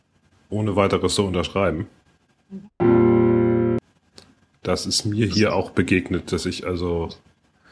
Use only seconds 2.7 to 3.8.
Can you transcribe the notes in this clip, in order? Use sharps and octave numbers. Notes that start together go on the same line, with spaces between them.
F2 A#2 G3